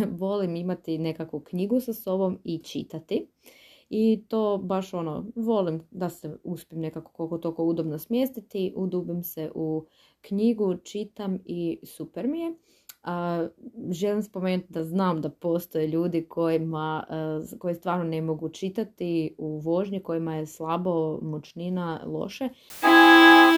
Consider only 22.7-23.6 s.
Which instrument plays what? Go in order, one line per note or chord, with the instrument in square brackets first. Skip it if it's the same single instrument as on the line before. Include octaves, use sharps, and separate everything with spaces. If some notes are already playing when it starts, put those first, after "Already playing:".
[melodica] C4 G#4 G#5 [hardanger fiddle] E4